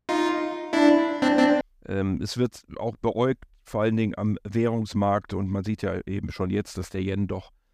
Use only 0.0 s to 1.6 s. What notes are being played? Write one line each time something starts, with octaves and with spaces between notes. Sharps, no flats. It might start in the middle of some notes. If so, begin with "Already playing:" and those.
D#4 F4
D4 E4
C4 D4
C4 D4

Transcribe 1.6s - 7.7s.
Ähm, es wird auch beäugt vor allen Dingen am Währungsmarkt. Und man sieht ja eben schon jetzt, dass der Yen doch